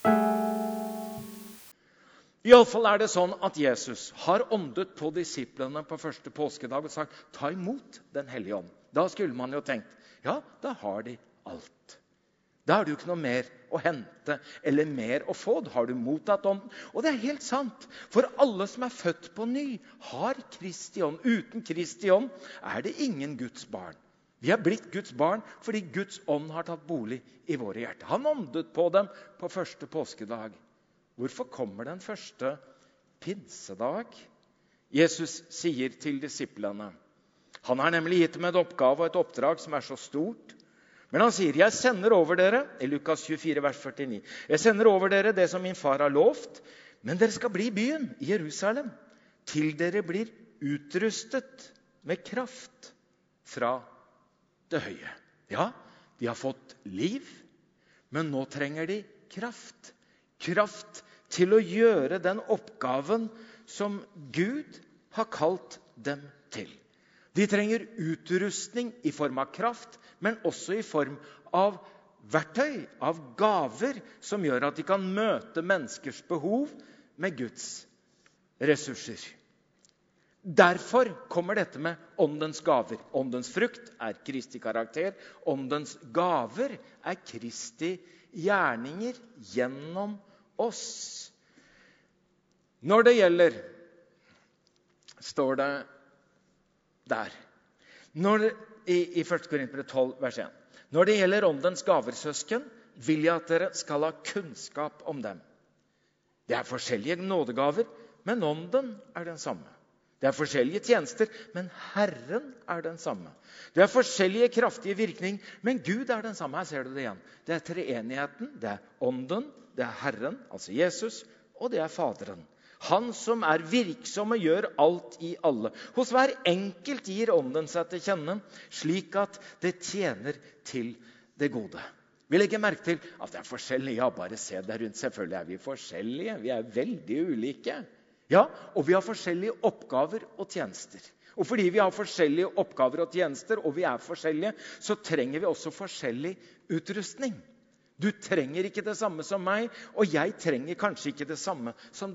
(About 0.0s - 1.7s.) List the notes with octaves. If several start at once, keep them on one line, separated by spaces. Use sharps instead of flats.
G3 A3 G#4 E5 F#5 G#5